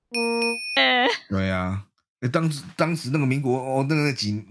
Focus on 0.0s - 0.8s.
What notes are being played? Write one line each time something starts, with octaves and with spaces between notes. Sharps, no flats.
A#3 D#7
D#7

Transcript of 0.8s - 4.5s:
对啊，当时当时那个民国哦，那个几